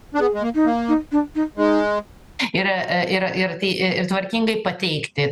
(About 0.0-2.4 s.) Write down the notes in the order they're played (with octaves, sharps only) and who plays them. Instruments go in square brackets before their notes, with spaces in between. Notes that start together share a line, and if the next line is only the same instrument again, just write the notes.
[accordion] D4
[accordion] B3 [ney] G#4
[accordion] G#3
A#3
[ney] D#4
[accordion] A#3
[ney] D#4
D4
D#4
[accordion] G#3 [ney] D#4